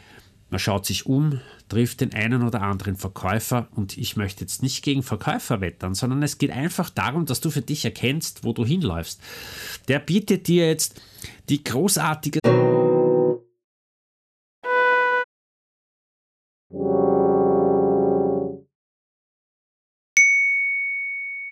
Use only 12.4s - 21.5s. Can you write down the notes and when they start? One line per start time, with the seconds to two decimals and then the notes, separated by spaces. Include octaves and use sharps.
12.44 B2 D#3 E3 F#3 C4
14.67 B4
16.74 F2 C#3 F#3 G3
20.17 C#7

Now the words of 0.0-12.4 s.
Man schaut sich um, trifft den einen oder anderen Verkäufer und ich möchte jetzt nicht gegen Verkäufer wettern, sondern es geht einfach darum, dass du für dich erkennst, wo du hinläufst. Der bietet dir jetzt die großartige